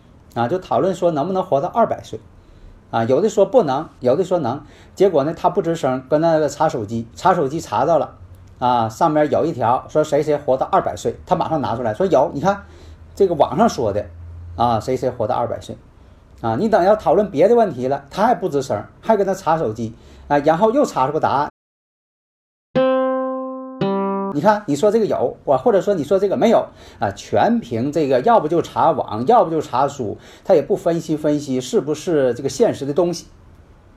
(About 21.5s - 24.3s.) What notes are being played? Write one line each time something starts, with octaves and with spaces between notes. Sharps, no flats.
C4
G3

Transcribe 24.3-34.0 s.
你看你说这个有，我或者说你说这个没有啊，全凭这个，要不就查网，要不就查书，他也不分析分析是不是这个现实的东西。